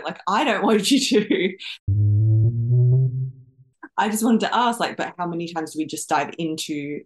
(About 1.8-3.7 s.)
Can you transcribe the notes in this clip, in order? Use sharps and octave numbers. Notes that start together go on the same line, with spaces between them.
G2
G#2
A2
A#2
B2
C3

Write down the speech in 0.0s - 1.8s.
Like I don't want you to.